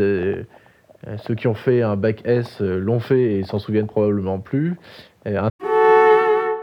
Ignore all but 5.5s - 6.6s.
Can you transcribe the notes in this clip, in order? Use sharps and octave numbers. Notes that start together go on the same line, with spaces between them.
F#4 A4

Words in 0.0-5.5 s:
euh, euh, ceux qui ont fait un bac S euh, l'ont fait et s'en souviennent probablement plus, un